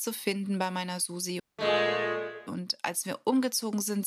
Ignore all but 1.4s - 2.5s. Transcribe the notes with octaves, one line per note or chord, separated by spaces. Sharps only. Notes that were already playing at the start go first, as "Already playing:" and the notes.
A#2 G#3 A3